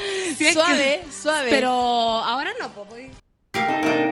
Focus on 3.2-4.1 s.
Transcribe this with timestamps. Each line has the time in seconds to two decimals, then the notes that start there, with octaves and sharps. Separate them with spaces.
3.54 G4 A#4 F5
3.68 D#4 A4
3.83 C3 A#3 D4 D#4 G5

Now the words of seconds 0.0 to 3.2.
Suave, suave. Pero ahora no, pues.